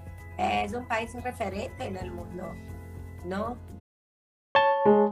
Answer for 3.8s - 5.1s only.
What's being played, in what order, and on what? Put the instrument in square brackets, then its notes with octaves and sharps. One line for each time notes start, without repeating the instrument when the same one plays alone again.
[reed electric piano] C#5 A5 [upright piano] G7
[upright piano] G#3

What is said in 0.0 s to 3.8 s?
Es un país referente en el mundo, ¿no?